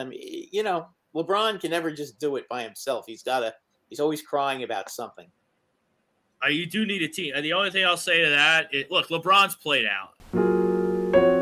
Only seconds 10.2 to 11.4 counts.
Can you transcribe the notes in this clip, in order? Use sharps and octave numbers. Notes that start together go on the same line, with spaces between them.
F#3 A#3 F4 G#4
F3 C4 F#4 C#5